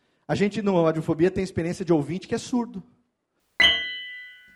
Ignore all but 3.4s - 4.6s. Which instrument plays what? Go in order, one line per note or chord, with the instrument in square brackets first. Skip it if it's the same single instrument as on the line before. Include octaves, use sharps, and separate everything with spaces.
[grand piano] B6 F#7 G7